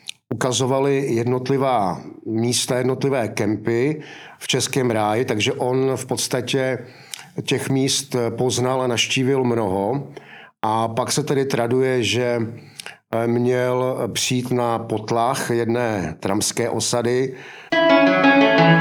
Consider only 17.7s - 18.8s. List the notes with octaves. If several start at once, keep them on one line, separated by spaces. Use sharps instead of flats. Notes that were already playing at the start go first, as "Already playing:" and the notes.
E4
C#4
F#3
C#4
A3
E3